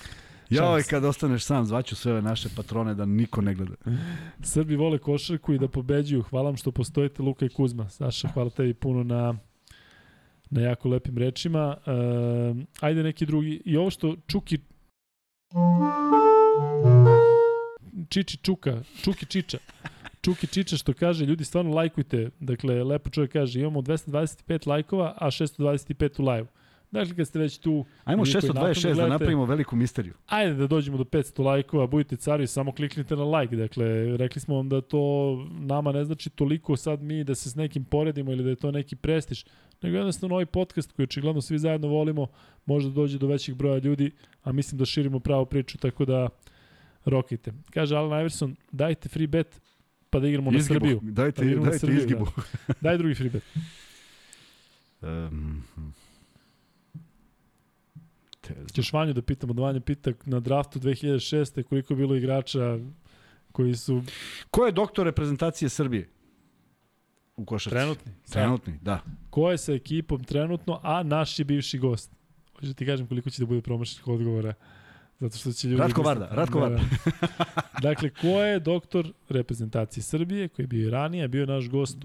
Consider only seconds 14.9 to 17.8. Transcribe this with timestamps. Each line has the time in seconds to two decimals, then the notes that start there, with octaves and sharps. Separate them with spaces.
15.54 F3
15.78 D4
16.12 A4
16.56 D3
16.82 B2
17.05 A#4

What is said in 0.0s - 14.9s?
Se. kad ostaneš sam, zvaću sve ove naše patrone da niko ne gleda. Srbi vole košarku i da pobeđuju. Hvala vam što postojite, Luka i Kuzma. Saša, hvala tebi puno na na jako lepim rečima. E, ajde neki drugi. I ovo što Čuki